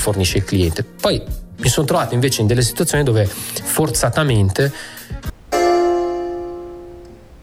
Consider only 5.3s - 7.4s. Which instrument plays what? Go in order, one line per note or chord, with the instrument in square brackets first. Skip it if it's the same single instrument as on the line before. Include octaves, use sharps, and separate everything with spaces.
[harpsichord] C4 D4 F4 G#4 E5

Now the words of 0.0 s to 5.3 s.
mi fornisce il cliente. Poi mi sono trovato invece in delle situazioni dove forzatamente